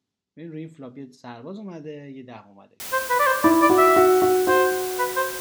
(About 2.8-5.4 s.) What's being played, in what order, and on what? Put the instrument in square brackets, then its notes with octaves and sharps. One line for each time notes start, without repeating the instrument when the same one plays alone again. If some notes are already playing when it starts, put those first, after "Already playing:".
[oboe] C5
B4
D5
C5
[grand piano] E4 [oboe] D5
[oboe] D5
[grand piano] F#4
[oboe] E5
[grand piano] F#4
F#4
[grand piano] F#4 [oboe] C5
[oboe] B4
C5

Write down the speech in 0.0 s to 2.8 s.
ببین روی این flop یه سرباز اومده یه ده اومده.